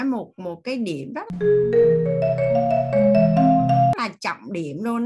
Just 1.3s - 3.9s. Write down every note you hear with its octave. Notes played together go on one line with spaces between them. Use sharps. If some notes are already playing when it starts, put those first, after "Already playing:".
Already playing: F3
C3 G#4
A#3
A#4
E3
C3 C#5
E5
C3
C#5
A#3
F5
C3 E5
G#3 C#5
E3 E5
C4 F5
C3
F5